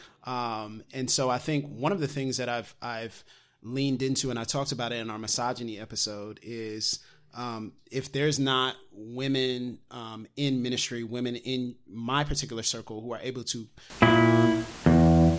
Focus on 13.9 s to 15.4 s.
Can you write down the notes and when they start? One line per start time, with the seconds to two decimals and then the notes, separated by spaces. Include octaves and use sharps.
14.02 A#2 E4
14.86 E2